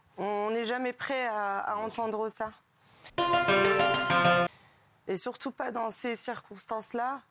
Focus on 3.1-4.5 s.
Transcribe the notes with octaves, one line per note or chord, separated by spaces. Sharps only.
F4
F4
G3
A4
F4
F4
F3
F3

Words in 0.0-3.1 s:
On n'est jamais prêt à, à entendre ça.